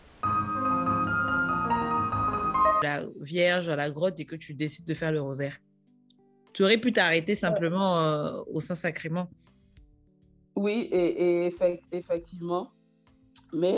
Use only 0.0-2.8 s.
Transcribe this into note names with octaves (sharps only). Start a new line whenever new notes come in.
G#2 D#6
G#2
C4
D#6
F3
G#2 D#6
G#2
F6
C4
F3 F6
A#1 D#6
A#3
A#5
D#3
D#6
G#2
G#1 D#6
G#3
D#6
D#3
C6
D#5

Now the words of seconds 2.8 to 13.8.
la Vierge à la grotte et que tu décides de faire le rosaire Tu aurais pu t'arrêter simplement euh, au Saint-Sacrement. Oui, et, et effectivement. Mais